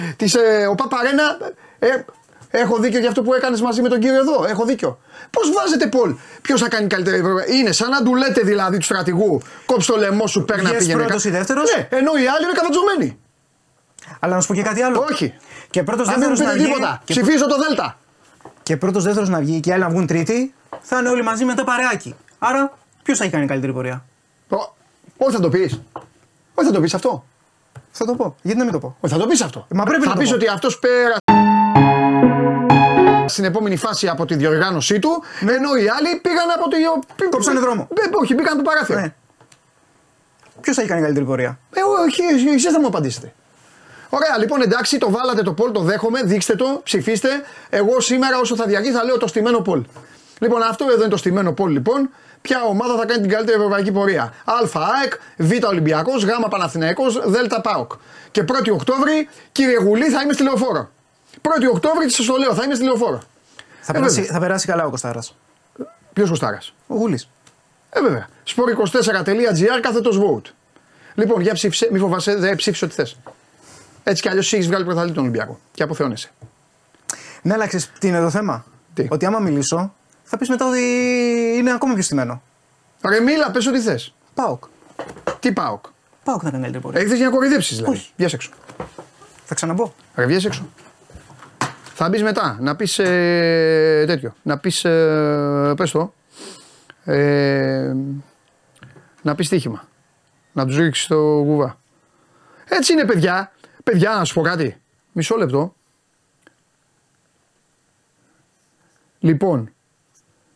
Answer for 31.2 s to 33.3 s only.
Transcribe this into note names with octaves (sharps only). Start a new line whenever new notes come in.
G#3 A5
C#3 G#5
B3
C#3 G#5
F#4
G#4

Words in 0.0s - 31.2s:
της ε, ο Παπαρένα. Ε, έχω δίκιο για αυτό που έκανες μαζί με τον κύριο εδώ. Έχω δίκιο. Πώς βάζετε Πολ. Ποιος θα κάνει καλύτερη Ευρωπαϊκή. Είναι σαν να του λέτε δηλαδή του στρατηγού. Κόψε το λαιμό σου, παίρνα Βγες πήγαινε. πρώτος κα- ή δεύτερος; Ναι, ενώ οι άλλοι είναι καβατζωμένοι. Αλλά να σου πω και κάτι άλλο. Όχι. Και πρώτος Αν δεν δεύτερος μου να πείτε βγει. τίποτα. Και, Ψηφίζω το Δέλτα. Και πρώτος δεύτερος να βγει και οι άλλοι να βγουν τρίτη. Θα είναι όλοι μαζί με το παρεάκι. Άρα ποιος θα έχει κάνει καλύτερη πορεία; Ω, Όχι θα το πεις. Όχι θα το πεις αυτό. Θα το πω. Γιατί να μην το πω; Όχι, θα το πεις αυτό. Μα πρέπει θα να το πεις πω. ότι αυτός πέρασε